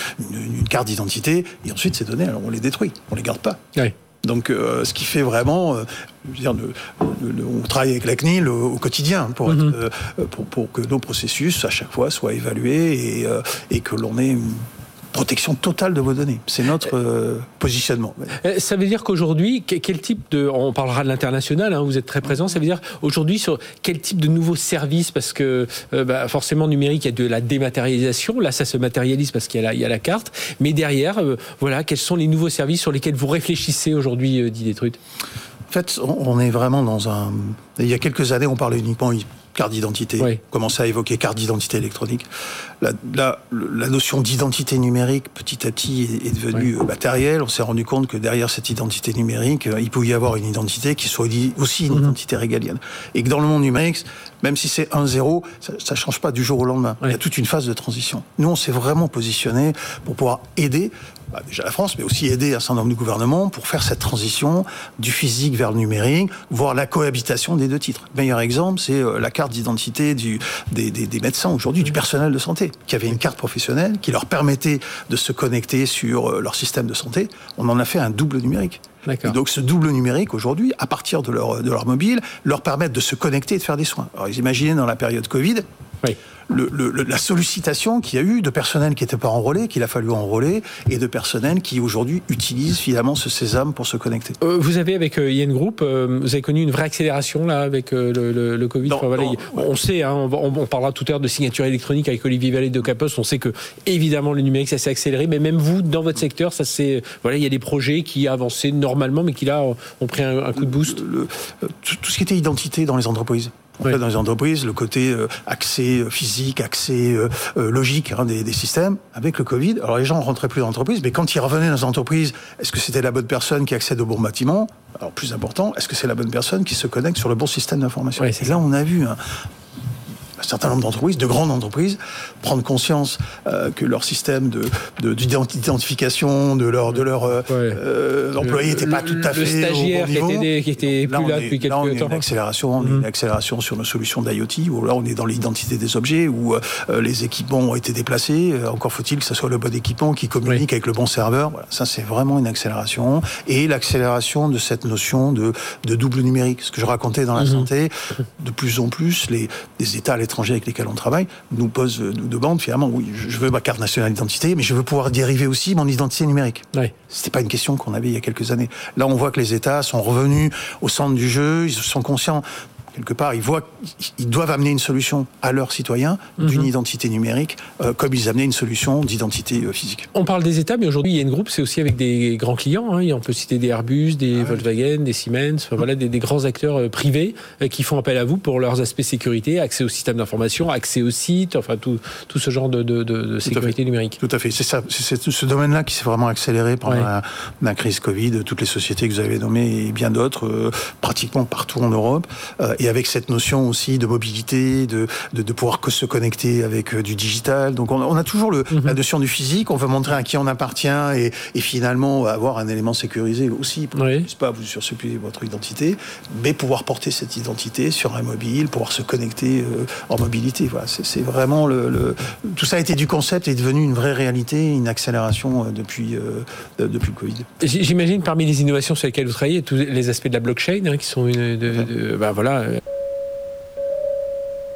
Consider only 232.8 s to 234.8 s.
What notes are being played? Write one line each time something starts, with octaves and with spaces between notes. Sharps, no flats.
C#5
C#5
D5
C#5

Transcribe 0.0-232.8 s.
une, carte d'identité, et ensuite ces données, alors on les détruit, on les garde pas. Donc, ce qui fait vraiment, dire, on travaille avec la CNIL au, quotidien pour, mhm. euh, pour, pour, que nos processus, à chaque fois, soient évalués et, euh, et que l'on ait une protection totale de vos données. C'est notre euh, positionnement. Ça veut dire qu'aujourd'hui, quel type de... On parlera de l'international, hein, vous êtes très présent, ça veut dire aujourd'hui sur quel type de nouveaux services Parce que bah, forcément, numérique, il y a de la dématérialisation. Là, ça se matérialise parce qu'il y, y, a la carte. Mais derrière, voilà, quels sont les nouveaux services sur lesquels vous réfléchissez aujourd'hui, Didier Trut en fait, on est vraiment dans un. Il y a quelques années, on parlait uniquement carte d'identité. Oui. On commençait à évoquer carte d'identité électronique. La, la, la notion d'identité numérique, petit à petit, est, devenue matérielle. On s'est rendu compte que derrière cette identité numérique, euh, il pouvait y avoir une identité qui soit aussi une mhm. identité régalienne. Et que dans le monde numérique, même si c'est 1-0, ça ne change pas du jour au lendemain. Il y a toute une phase de transition. Nous, on s'est vraiment positionné pour pouvoir aider bah, déjà la France, mais aussi aider un certain nombre de gouvernements pour faire cette transition du physique vers le numérique, voire la cohabitation des deux titres. Le meilleur exemple, c'est euh, la carte d'identité des, des, des, médecins aujourd'hui, du personnel de santé, qui avait une carte professionnelle qui leur permettait de se connecter sur euh, leur système de santé. On en a fait un double numérique. Et donc ce double numérique aujourd'hui, à partir de leur, de leur mobile, leur permettent de se connecter et de faire des soins. Alors imaginez dans la période Covid, oui le, la sollicitation qu'il y a eu de personnel qui n'était pas enrôlé, qu'il a fallu enrôler, et de personnel qui aujourd'hui utilisent finalement ce sésame pour se connecter. Euh, vous avez avec euh, IN Group, euh, vous avez connu une vraie accélération là avec le, le, Covid? on sait, hein, on, parlera tout à l'heure de signature électronique avec Olivier Vallée de Capos. On sait que évidemment le numérique ça s'est accéléré, mais même vous dans votre secteur, ça c'est voilà, il y a des projets qui avancé normalement, mais qui là ont pris un, coup de boost. tout ce qui était identité dans les entreprises. Fait, dans les entreprises, le côté euh, accès euh, physique, accès euh, logique hein, des, des, systèmes, avec le Covid, alors les gens rentraient plus dans l'entreprise, mais quand ils revenaient dans les entreprises, est-ce que c'était la bonne personne qui accède au bon bâtiment? Alors plus important, est-ce que c'est la bonne personne qui se connecte sur le bon système d'information? Et là, on a vu hein, un certain nombre d'entreprises, de grandes entreprises, prendre conscience euh, que leur système de, d'identification de, leur de leur euh, euh employés n'était pas tout à fait stagiaire au bon niveau. Qui était, qui était plus là, depuis quelques là, on Une accélération, une mhm. accélération sur nos solutions d'IoT. Où là, on est dans l'identité des objets, où euh, les équipements ont été déplacés. Encore faut-il que ce soit le bon équipement qui communique avec le bon serveur. Voilà, ça c'est vraiment une accélération et l'accélération de cette notion de, de double numérique. Ce que je racontais dans la mhm. santé, de plus en plus les, les États, les étrangers avec lesquels on travaille nous posent, nous demandent finalement, oui, je veux ma carte nationale d'identité, mais je veux pouvoir dériver aussi mon identité numérique. Oui. C'était pas une question qu'on avait il y a quelques années. Là, on voit que les États sont revenus au centre du jeu, ils sont conscients quelque part, ils voient qu'ils doivent amener une solution à leurs citoyens d'une mhm. identité numérique, euh, comme ils amenaient une solution d'identité euh, physique. On parle des États, mais aujourd'hui, il y a une groupe, c'est aussi avec des grands clients. Hein. On peut citer des Airbus, des Volkswagen, des Siemens, voilà, des, grands acteurs privés qui font appel à vous pour leurs aspects sécurité, accès au système d'information, accès au site, enfin tout, tout ce genre de, de, sécurité numérique. Tout à fait. C'est ça. C'est ce domaine-là qui s'est vraiment accéléré pendant la, crise Covid. Toutes les sociétés que vous avez nommées et bien d'autres, pratiquement partout en Europe. et avec cette notion aussi de mobilité, de, de, de pouvoir se connecter avec euh, du digital. Donc on, on a toujours le, mhm. la notion du physique, on veut montrer à qui on appartient et, et finalement avoir un élément sécurisé aussi, pour oui. pas vous usurper votre identité, mais pouvoir porter cette identité sur un mobile, pouvoir se connecter euh, en mobilité. Voilà, c'est vraiment le, le, tout ça a été du concept et est devenu une vraie réalité, une accélération euh, depuis euh, depuis le Covid. J'imagine parmi les innovations sur lesquelles vous travaillez, tous les aspects de la blockchain hein, qui sont une, de, de, ben voilà,